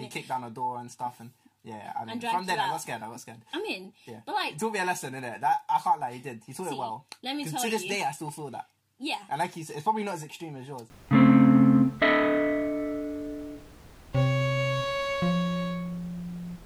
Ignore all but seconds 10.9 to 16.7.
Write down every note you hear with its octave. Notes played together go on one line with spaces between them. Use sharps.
C#3 A3 C4
D4 A4 D#5 E5
C3 C#5
F3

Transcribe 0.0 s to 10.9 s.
He kicked down the door and stuff, and yeah, I mean, from then I got scared. I got scared. I mean, Yeah, but like, it taught me a lesson in it. That I can't lie, he did. He taught See, it well. let me tell to this day, I still feel that. yeah, And like you said, it's probably not as extreme as yours.